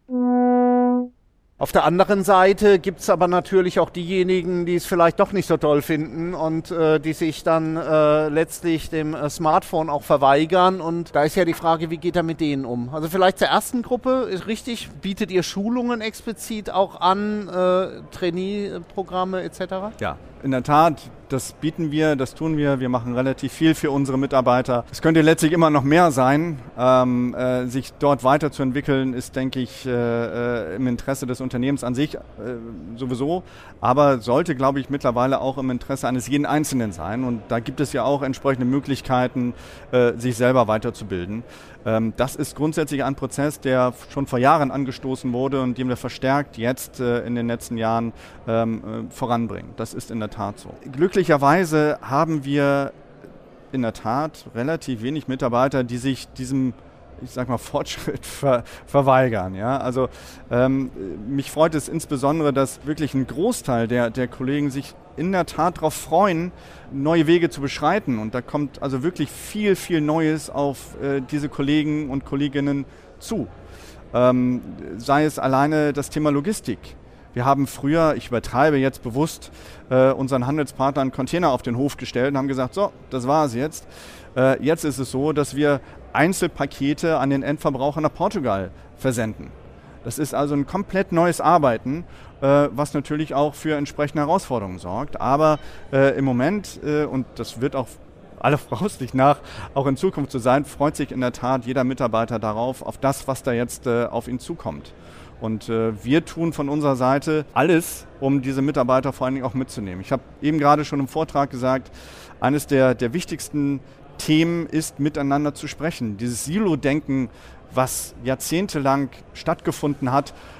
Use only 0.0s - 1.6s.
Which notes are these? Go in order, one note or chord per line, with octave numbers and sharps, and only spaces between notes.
B3